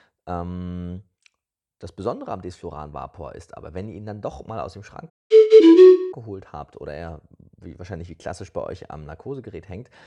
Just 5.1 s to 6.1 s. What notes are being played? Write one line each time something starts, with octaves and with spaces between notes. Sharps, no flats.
A4
A4
E4
F#4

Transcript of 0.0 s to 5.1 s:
Ähm, das Besondere am Desfluran-Vapor ist aber, wenn ihr ihn dann doch mal aus dem Schrank